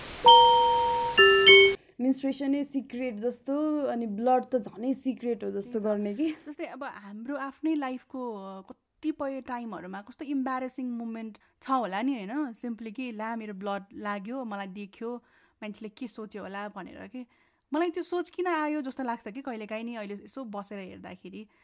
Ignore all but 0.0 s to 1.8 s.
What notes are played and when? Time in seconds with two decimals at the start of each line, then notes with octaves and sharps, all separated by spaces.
0.25 B4 A#5 G7
1.18 G4 E6 A6 F7
1.47 G4 C#7 G7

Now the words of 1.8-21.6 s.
मिन्स्ट्रेसनै सिक्रेट जस्तो अनि ब्लड त झनै सिक्रेट हो जस्तो गर्ने कि। जस्तै अब हाम्रो आफ्नै लाइफको कतिपय टाइमहरूमा कस्तो इम्बारेसिङ मुमेन्ट छ होला नि होइन? सिम्पली कि ला मेरो ब्लड लाग्यो मलाई देख्यो मान्छेले के सोच्यो होला भनेर कि। मलाई त्यो सोच किन आयो जस्तो लाग्छ कि कहिलेकाहीँ नि अहिले यसो बसेर हेर्दाखेरि।